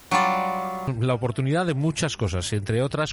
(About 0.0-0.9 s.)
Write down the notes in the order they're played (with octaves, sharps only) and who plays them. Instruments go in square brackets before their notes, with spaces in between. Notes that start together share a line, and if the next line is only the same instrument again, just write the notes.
[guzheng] F#3 G3 F4 D5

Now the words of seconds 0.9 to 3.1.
la oportunidad de muchas cosas, entre otras